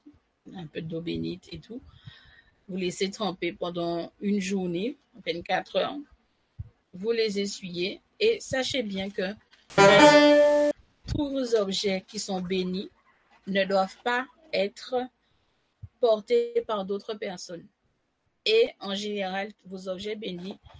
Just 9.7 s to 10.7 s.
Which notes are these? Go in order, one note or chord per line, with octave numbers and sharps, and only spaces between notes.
G3
G#3
D4